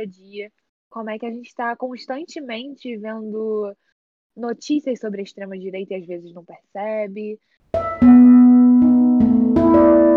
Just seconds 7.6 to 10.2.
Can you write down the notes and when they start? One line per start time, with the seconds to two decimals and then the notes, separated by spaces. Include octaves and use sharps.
7.74 E5
8.02 B3
8.82 D#4
9.20 A3
9.56 E4
9.74 D5